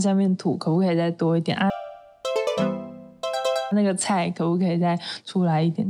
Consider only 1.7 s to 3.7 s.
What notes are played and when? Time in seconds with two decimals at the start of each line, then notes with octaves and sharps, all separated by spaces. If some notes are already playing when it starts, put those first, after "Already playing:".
Already playing: D5 E5 F5 G5
2.25 C5 E5
2.36 A4 C5
2.47 B4 D5
2.57 G2 E3 G3 B3 C5 E5
3.23 C5 E5
3.33 E5 G5
3.45 C5 E5
3.56 E5 G5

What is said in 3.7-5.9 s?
那个菜可不可以再出来一点？